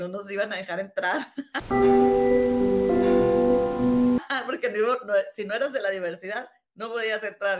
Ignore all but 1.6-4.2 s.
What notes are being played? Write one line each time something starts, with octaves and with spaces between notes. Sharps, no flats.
B2 G4
B3
B3
G3
B3 F4
B2
B3
B2